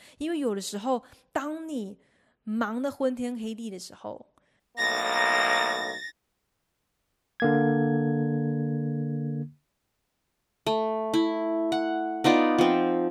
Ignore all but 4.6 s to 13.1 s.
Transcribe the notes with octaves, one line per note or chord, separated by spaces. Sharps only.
B1 A2 A#3 A6 A#6
D3 A#3 G#6
A3
E4
F#5
B3 D#4 F4 D5
F3 C4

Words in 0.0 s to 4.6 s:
因为有的时候，当你忙得昏天黑地的时候，